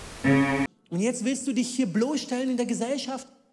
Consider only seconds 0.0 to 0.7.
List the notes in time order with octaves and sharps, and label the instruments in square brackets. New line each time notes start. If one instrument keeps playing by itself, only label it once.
[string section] C#3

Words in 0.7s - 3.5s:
Und jetzt willst du dich hier bloßstellen in der Gesellschaft?